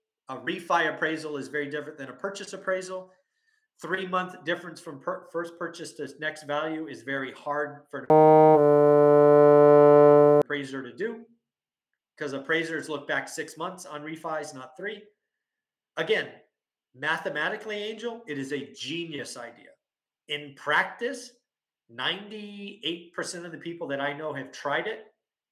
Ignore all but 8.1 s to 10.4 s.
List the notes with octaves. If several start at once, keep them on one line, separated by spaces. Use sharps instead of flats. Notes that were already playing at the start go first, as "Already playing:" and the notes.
Already playing: D#3
D3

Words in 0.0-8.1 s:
A refi appraisal is very different than a purchase appraisal. Three month difference from per- first purchase to next value is very hard for an